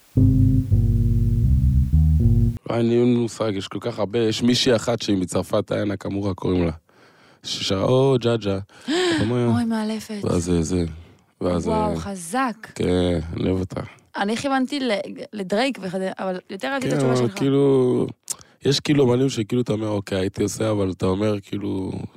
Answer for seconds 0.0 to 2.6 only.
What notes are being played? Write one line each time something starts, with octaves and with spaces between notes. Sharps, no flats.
G1 G#2 C3
G1 A#2
D1 C2
D#2
G1 A#2